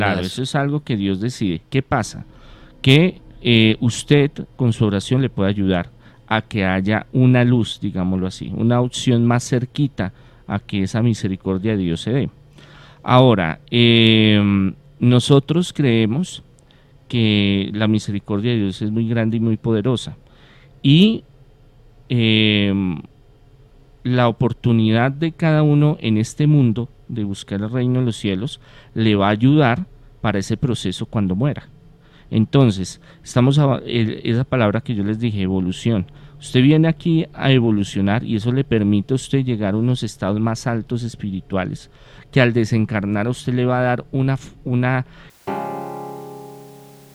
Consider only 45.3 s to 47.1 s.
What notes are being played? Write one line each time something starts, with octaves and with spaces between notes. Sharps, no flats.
C#3 F3 G3 G#3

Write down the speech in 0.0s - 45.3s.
claro, nada eso eso. es algo que Dios decide. ¿Qué pasa? Que eh, usted con su oración le puede ayudar a que haya una luz, digámoslo así, una opción más cerquita a que esa misericordia de Dios se dé. Ahora, eh, nosotros creemos que la misericordia de Dios es muy grande y muy poderosa. Y eh, la oportunidad de cada uno en este mundo de buscar el reino de los cielos le va a ayudar para ese proceso cuando muera. Entonces, estamos a, esa palabra que yo les dije, evolución. Usted viene aquí a evolucionar y eso le permite a usted llegar a unos estados más altos espirituales, que al desencarnar a usted le va a dar una, una